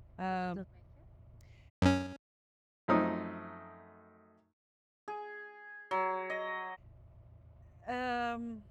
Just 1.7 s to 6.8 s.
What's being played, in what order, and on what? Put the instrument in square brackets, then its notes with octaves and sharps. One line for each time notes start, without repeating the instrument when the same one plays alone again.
[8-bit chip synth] F#2 C#4
[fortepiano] F#2 F3 A3 C4 D#4 D#6
[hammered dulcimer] G#4
F#3
D#5